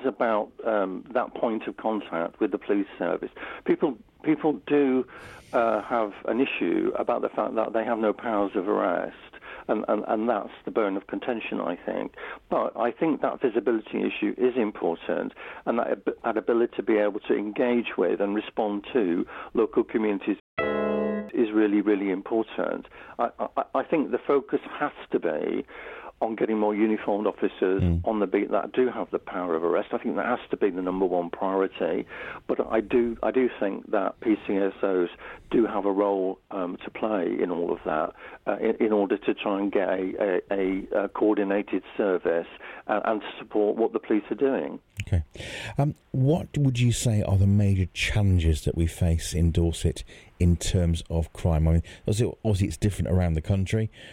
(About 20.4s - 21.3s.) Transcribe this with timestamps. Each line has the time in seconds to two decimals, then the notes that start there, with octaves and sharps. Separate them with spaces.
20.59 D2 G#3 E5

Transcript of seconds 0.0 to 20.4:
about um, that point of contact with the police service. People people do uh, have an issue about the fact that they have no powers of arrest. And, and, and that's the bone of contention, I think. But I think that visibility issue is important, and that, that ability to be able to engage with and respond to local communities